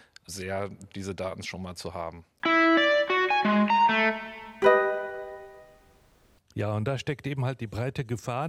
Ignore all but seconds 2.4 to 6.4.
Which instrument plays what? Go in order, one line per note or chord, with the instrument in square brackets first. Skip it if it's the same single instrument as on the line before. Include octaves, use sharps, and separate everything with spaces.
[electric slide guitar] E4
D5
F#4
G#5
G#3
A#5
A3
[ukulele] G4 B4 D#5